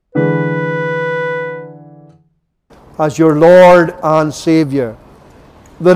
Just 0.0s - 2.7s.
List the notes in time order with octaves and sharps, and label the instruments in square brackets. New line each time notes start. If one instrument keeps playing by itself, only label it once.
[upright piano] D3 E3 G#3 [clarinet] B4